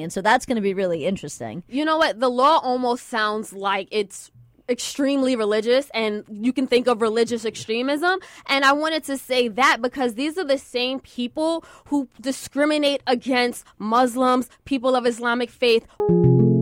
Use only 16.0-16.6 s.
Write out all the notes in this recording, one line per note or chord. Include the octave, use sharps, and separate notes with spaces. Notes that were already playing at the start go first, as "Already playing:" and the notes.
Already playing: G#4
F3
C3
A3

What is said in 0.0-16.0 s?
And so that's going to be really interesting. You know what? The law almost sounds like it's extremely religious and you can think of religious extremism and I wanted to say that because these are the same people who discriminate against Muslims, people of Islamic faith